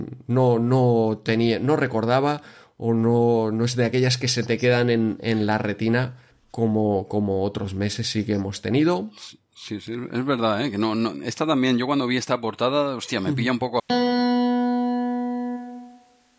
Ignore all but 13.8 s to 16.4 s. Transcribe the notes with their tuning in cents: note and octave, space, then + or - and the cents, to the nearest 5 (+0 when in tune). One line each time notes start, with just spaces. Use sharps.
B3 -15